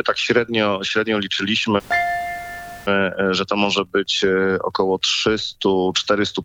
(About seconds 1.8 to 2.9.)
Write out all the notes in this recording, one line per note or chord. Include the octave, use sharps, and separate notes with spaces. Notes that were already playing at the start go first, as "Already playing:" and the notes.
F5 A6 C7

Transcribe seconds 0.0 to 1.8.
tak średnio, średnio liczyliśmy,